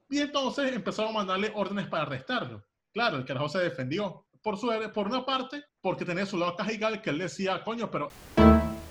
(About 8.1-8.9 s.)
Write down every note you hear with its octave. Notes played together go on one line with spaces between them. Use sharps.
D#2 D#3 A3 E4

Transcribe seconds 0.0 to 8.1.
Y entonces empezaron a mandarle órdenes para arrestarlo. Claro, el carajo se defendió. Por, su, por una parte, porque tenía su lado cajigal que él decía, coño, pero